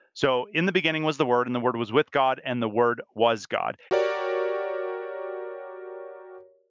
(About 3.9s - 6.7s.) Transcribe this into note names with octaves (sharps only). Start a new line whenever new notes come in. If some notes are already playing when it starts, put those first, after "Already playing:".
F#4 G4 A#4 C#5 D5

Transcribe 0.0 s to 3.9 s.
So, in the beginning was the Word, and the Word was with God, and the Word was God.